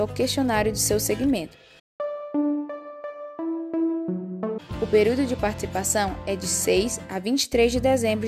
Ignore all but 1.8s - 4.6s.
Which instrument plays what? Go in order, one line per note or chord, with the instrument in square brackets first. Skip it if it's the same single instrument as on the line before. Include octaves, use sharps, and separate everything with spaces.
[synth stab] D5
D4
D5
D5
E4
E4
F#3
A3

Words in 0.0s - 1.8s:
ao questionário de seu segmento.